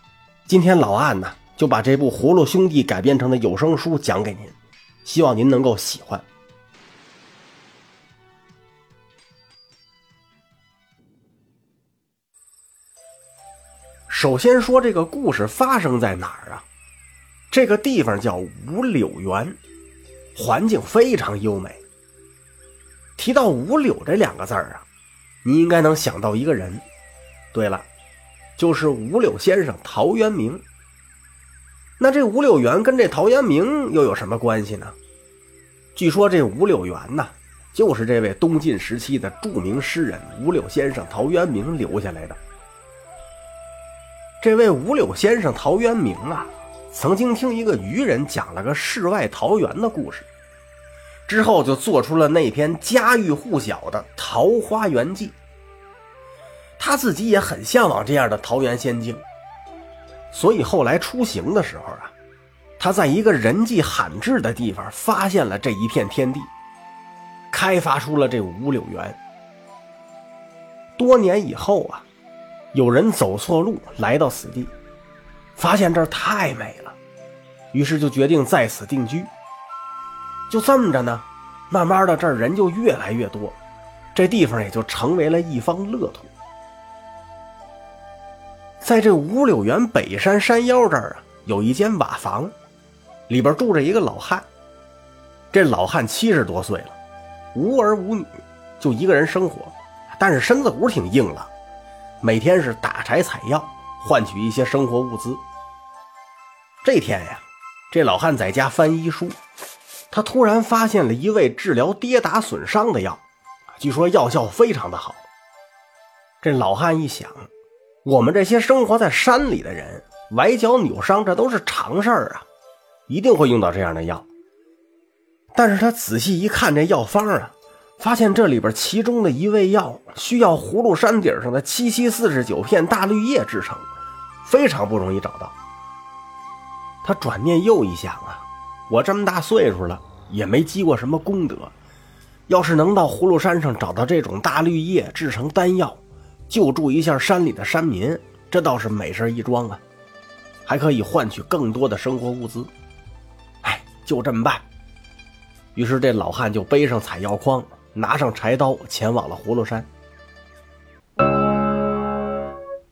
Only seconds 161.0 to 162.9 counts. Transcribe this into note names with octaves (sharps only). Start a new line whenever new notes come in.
C#2 G#3 C#5 E6